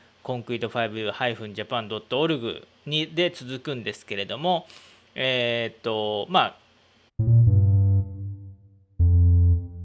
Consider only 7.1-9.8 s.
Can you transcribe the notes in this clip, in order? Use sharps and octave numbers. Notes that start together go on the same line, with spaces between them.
A2
A#2
G2
F2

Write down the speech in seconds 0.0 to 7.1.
コンクリート 5-japan.org にで続くんですけれども えっ、とまあ